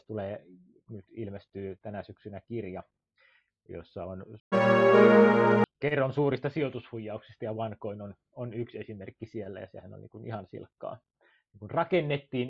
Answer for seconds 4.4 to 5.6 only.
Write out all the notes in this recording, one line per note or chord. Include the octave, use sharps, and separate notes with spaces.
A#2 G3 C#5
A#2 G#3 A#4